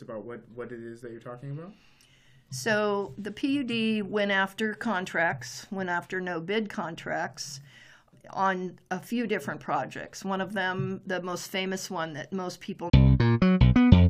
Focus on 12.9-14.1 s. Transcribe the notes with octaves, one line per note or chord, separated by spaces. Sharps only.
C2
A#2
F#3
B1
B3
F2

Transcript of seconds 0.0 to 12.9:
about what, what it is that you're talking about? So the PUD went after contracts, went after no bid contracts on a few different projects. One of them, the most famous one that most people